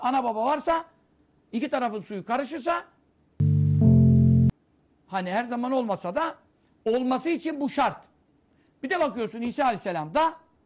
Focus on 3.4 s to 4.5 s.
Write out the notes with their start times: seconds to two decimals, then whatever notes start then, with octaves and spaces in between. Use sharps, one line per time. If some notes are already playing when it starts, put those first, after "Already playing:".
Already playing: G2 D3 A3
3.81 F2 C3 F3 A3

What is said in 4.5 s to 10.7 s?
hani her zaman olmasa da olması için bu şart. Bir de bakıyorsun İsa Aleyhisselam'da